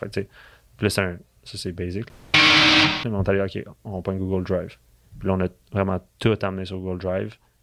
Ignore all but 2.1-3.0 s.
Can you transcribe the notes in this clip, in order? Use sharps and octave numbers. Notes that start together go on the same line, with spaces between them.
D3 D#3